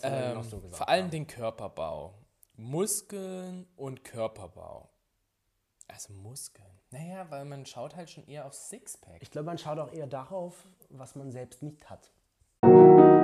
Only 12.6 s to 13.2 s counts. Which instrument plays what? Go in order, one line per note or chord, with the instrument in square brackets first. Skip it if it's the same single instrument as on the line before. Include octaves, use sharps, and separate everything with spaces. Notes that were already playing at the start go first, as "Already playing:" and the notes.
[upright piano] D#3 F#3 A#3 [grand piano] F#4
[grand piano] E4
D#4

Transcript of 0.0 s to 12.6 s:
du Ähm, noch so gesagt vor allem den Körperbau. Muskeln und Körperbau. Also Muskeln. Naja, weil man schaut halt schon eher auf Sixpack. Ich glaube, man schaut auch eher darauf, was man selbst nicht hat.